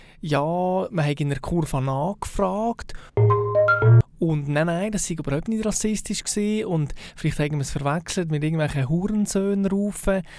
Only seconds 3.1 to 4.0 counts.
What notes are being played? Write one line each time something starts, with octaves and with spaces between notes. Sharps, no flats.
A2
C6
D#5
F6
A#2